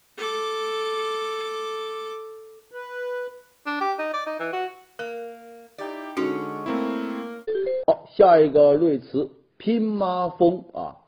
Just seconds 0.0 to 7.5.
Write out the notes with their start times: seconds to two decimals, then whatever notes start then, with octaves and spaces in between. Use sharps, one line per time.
0.17 A4 D6
2.71 B4
3.66 D4
3.80 G4
3.99 D#4
4.14 D5
4.26 D#4
4.39 E3
4.53 F#4
4.99 A#3 A#4
5.78 D#4 E4 G4 D5
6.17 D3 G#3 C#4 D#4 F#4 C#5
6.66 A3 A#3 C4 E4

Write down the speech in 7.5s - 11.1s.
好，下一个瑞慈拼妈风啊！